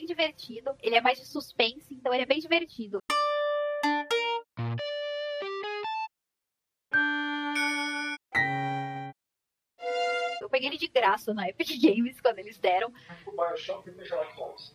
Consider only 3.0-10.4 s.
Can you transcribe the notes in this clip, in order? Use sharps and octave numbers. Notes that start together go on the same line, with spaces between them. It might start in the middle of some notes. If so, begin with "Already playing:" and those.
D5
D4
A#4
A#2
D5
G4
G#4
A5
D4 G6
F#6 C#7 D7
C#3 G5 A#6 B6
B4 F5